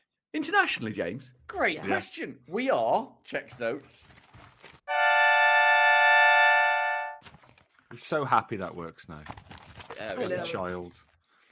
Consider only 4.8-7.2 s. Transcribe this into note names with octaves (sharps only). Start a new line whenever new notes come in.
D5 F5 F#5 A5